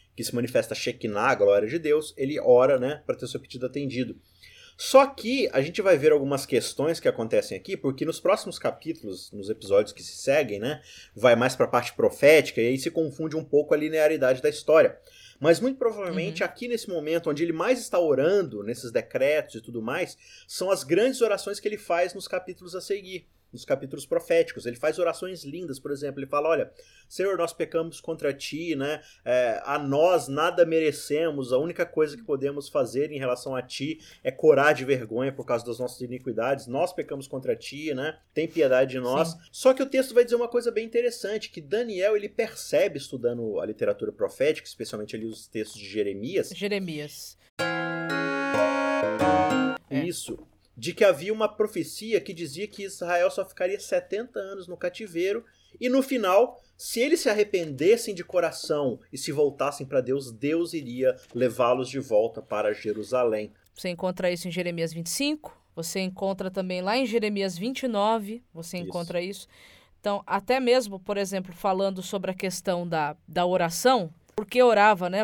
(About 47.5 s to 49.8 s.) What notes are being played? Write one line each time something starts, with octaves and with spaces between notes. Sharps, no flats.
E3 B3 E4 C5 F6 G#6 F7
C#4 G#4 F6 F#6 A#6
C5 D#5 F5 A#5 D7
A2 C5
F#2 D#3 D4 B4 C#5 F#5
C4 C5 F6 F7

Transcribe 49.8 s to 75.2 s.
É. isso, de que havia uma profecia que dizia que Israel só ficaria 70 anos no cativeiro e no final, se eles se arrependessem de coração e se voltassem para Deus, Deus iria levá-los de volta para Jerusalém. Você encontra isso em Jeremias 25, você encontra também lá em Jeremias 29, você Isso. encontra isso. Então, até mesmo, por exemplo, falando sobre a questão da, da oração, porque orava, né,